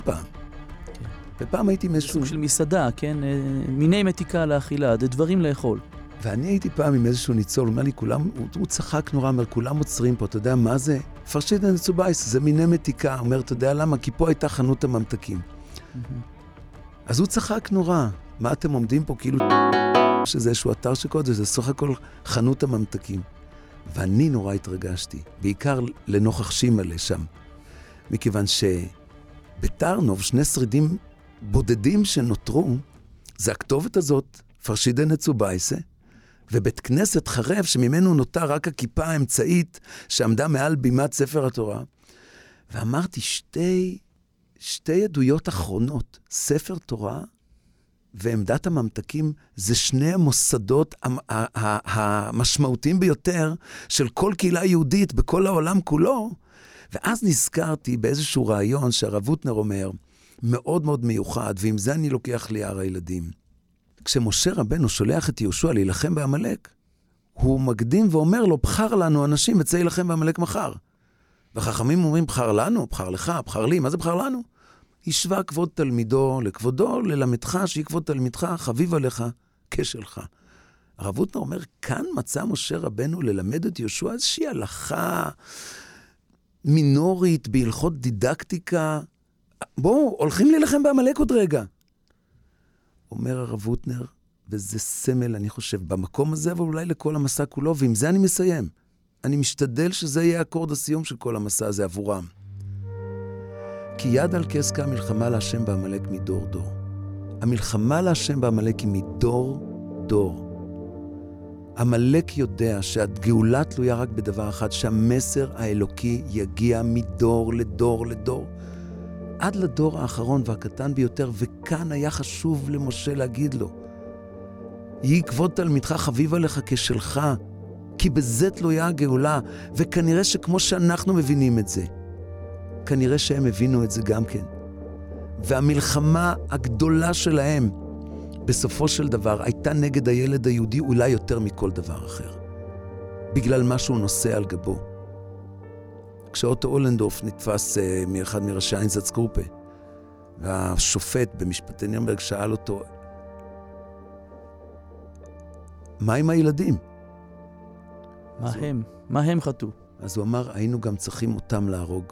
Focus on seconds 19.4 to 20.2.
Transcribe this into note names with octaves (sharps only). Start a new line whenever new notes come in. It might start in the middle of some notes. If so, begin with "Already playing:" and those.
Already playing: G#2 F#3 B3 E4
C#4 F#4
C#4 F#4
B3 E4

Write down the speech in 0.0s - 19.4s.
פעם. ופעם הייתי עם איזשהו... סוג של מסעדה, כן? אה, מיני מתיקה לאכילה, זה דברים לאכול. ואני הייתי פעם עם איזשהו ניצול, הוא אומר לי, כולם, הוא, הוא צחק נורא, אומר, כולם עוצרים פה, אתה יודע מה זה? פרשידן אצובייס, זה מיני מתיקה. אומר, אתה יודע למה? כי פה הייתה חנות הממתקים. אז הוא צחק נורא. מה אתם עומדים פה כאילו